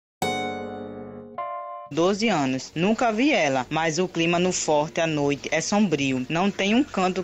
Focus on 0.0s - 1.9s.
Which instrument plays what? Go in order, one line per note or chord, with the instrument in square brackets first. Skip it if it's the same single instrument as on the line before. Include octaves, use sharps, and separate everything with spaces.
[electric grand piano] G1 D3 D5 [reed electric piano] A#3 G#4 C5 [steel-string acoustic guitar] F#5
[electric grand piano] D5 E5 [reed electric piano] F5 C6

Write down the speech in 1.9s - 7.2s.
12 anos. Nunca vi ela, mas o clima no forte à noite é sombrio. Não tem um canto